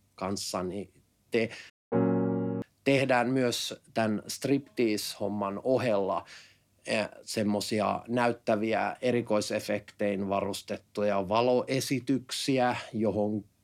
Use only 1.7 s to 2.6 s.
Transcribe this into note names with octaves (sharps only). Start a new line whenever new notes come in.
A#2 F#3 A#3 C#4